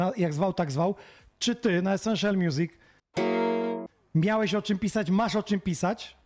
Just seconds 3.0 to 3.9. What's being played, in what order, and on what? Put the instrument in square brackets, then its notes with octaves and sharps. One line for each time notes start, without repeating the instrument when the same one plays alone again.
[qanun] F#3 E4 G#4 [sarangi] A#3 [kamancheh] A#4